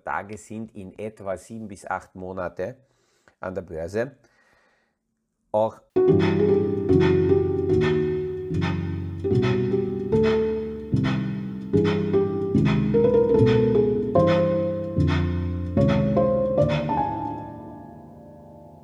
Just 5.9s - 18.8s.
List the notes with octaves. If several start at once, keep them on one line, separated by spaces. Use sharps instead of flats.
F#4
G2 E3 G4
G#4
G4
F#2 C#3 E3 F#4
G4
D#2 D#3 F#4
F#2 C#3 E3
G4
C2 B2 F#4
G4
D2 D3 A4
C2 C3 D#3
G2 E3 G#4
G4
C#2 C3 D#3
A#4
B4
A#4
A#4
C#2 B2 A4
G#4
G2 E3 C5
F2 D3
C#2 C3 D#3 C#5
C5
D#2 D3 D5
A5
G#5